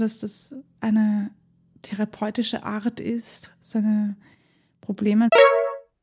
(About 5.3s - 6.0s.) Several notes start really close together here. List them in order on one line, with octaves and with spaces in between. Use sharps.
E5 A#4 C#5